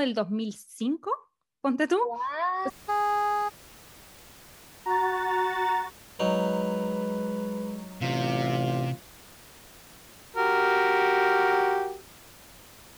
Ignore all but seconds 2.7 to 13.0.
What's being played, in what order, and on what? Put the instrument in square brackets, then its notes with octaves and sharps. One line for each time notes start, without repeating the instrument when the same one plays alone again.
[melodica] G#4
[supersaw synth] F#4 A6 [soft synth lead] A#5
[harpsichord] F#3 D#4 [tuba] G#3 [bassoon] B4
[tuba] A1 [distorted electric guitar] C3 [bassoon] F4
[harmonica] F#4 G4 A#4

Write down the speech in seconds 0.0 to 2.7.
del 2005, ponte tú. O